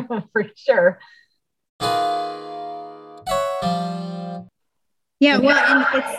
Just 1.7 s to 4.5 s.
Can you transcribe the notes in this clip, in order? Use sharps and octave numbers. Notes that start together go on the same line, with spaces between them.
D#3 A#3 F4 G#4 B4
C#5 E5 F#5
F3 G3